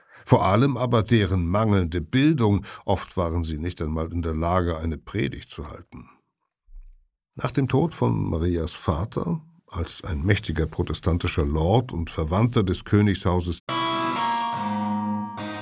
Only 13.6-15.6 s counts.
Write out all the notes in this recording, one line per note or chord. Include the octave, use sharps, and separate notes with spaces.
B2 G3 E4
A#3 F4 C#5
B1 G#2
G#2 D#4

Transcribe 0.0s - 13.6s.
vor allem aber deren mangelnde Bildung, oft waren sie nicht einmal in der Lage, eine Predigt zu halten. Nach dem Tod von Marias Vater, als ein mächtiger protestantischer Lord und Verwandter des Königshauses